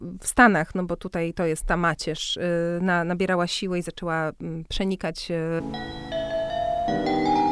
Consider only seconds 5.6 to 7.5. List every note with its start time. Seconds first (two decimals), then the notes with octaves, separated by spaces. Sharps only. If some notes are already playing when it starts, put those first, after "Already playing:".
Already playing: C#3 E3 A3
5.74 F#5
6.12 E5
6.30 E5
6.50 F5
6.87 D#3 G3 B3 D4 F#5
7.06 G5
7.26 G#5
7.36 A#5